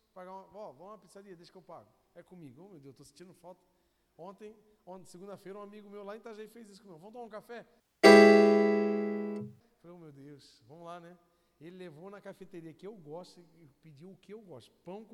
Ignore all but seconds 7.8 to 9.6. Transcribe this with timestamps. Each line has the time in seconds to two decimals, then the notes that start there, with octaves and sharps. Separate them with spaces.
8.04 G#3 E4 G4 B4 C#5 E5